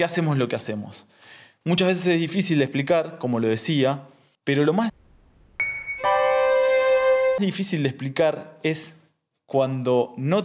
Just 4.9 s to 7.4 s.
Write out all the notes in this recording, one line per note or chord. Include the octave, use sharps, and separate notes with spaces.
C#7
C5 D5 G5 B5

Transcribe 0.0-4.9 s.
hacemos lo que hacemos. Muchas veces es difícil de explicar, como lo decía, pero lo más